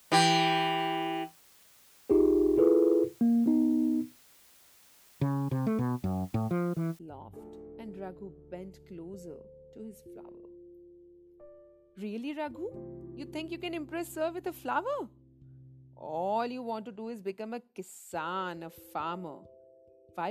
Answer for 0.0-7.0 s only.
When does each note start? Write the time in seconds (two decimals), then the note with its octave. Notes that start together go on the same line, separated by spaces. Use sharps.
0.12 E3 G4
2.10 A#1 D#4 F4 G4 G#4
2.58 E4 F4 G#4 A4 B4
3.21 A#3
3.46 B3 D#4
5.21 C#3
5.51 C3
5.66 A3
5.79 B2
6.04 F#2
6.34 A2
6.51 F3
6.76 E3